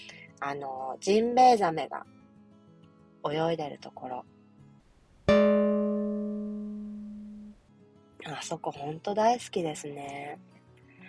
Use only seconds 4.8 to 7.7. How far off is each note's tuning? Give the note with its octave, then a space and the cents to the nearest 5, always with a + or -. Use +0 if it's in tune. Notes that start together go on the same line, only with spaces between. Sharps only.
G#3 +15 D5 +0